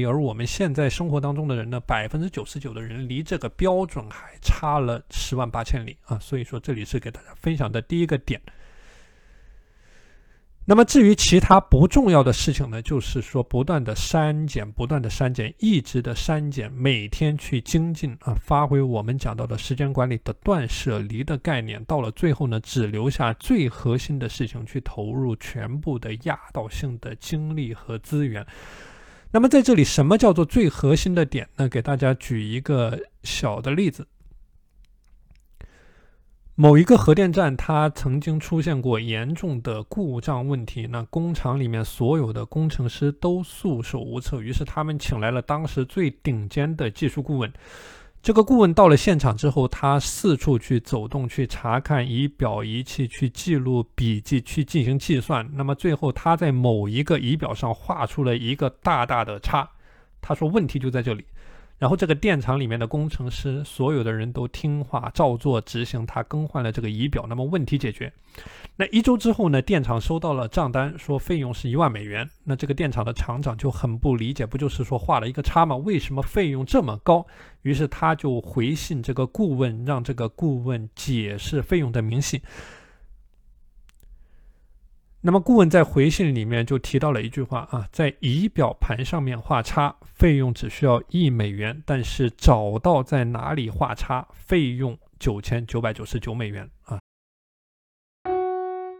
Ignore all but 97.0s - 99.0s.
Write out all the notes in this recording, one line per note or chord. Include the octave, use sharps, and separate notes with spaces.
F#4